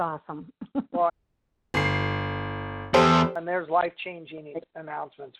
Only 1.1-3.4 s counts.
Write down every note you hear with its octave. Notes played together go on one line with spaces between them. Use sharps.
G1 C7
E2 G4 A4 C5